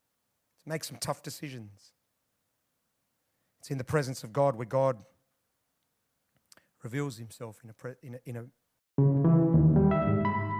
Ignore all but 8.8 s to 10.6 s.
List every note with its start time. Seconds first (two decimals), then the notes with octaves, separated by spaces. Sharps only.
8.98 C#3
9.24 E3
9.54 D#2
9.76 G3
9.91 E5
10.07 G#2
10.25 B5